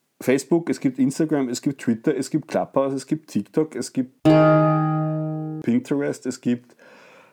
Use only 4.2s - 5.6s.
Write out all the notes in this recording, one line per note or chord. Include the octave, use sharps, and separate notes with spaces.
D#3 G#4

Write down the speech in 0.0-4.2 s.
Facebook, es gibt Instagram, es gibt Twitter, es gibt Clubhouse, es gibt TikTok, es gibt